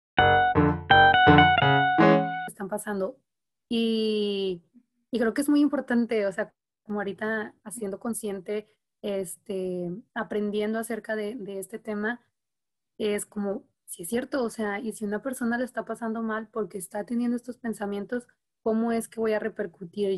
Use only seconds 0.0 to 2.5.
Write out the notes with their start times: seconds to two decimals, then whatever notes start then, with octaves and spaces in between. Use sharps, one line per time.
0.19 F#1 F#5
0.55 F2 D3
0.90 F#1 G5
1.14 F#5
1.27 F2 D3
1.38 F#5
1.58 F5
1.62 C#3 F#5
1.98 E3 G#3 C#4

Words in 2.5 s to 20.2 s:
están pasando. Y, y creo que es muy importante, o sea, como ahorita haciendo consciente, este, aprendiendo acerca de, este tema, es como, si es cierto, o sea, y si una persona le está pasando mal porque está teniendo estos pensamientos, ¿cómo es que voy a repercutir